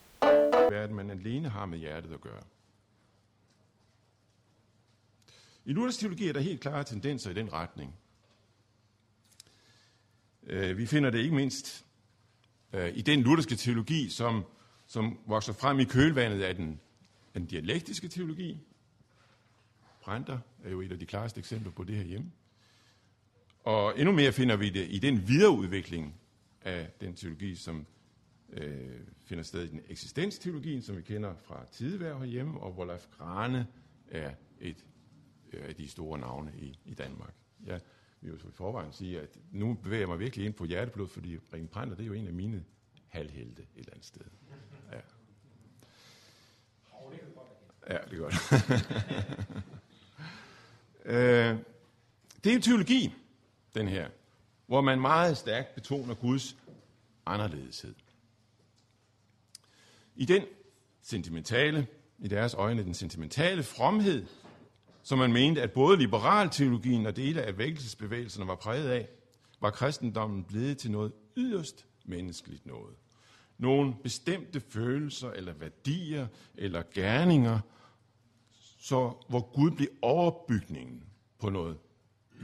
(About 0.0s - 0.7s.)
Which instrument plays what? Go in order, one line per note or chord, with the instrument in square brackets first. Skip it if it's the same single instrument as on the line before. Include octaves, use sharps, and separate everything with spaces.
[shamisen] A3 D4
B3 E4